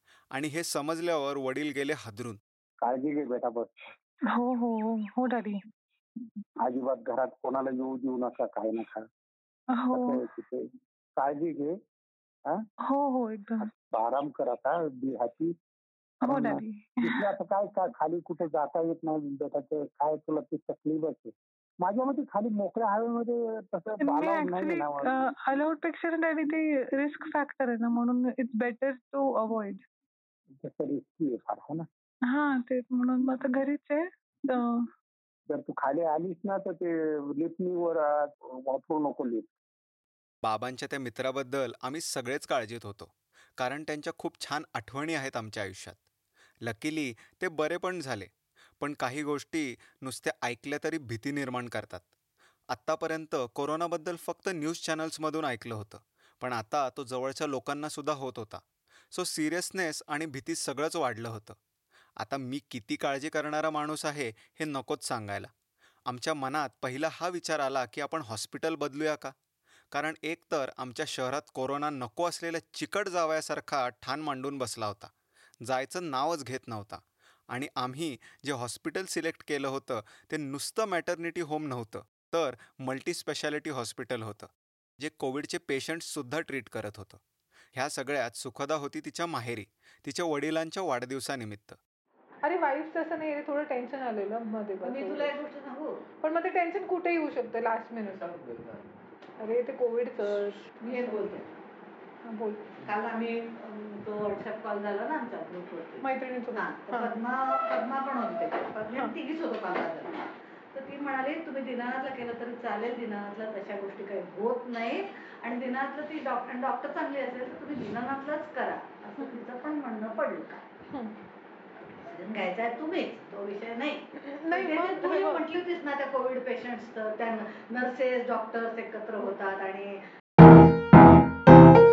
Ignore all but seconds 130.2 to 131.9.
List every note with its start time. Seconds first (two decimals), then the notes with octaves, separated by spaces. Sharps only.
130.38 F1 E2 E3 A#4
130.93 F1 E2 E3
131.47 E2 C3 E3 C5
131.75 A#4